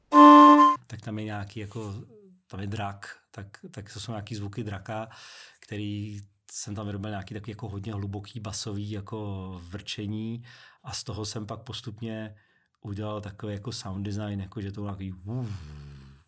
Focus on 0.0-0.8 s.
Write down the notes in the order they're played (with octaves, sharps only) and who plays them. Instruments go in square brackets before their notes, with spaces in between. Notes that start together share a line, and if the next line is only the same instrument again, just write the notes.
[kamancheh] D4 [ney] C6
[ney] C6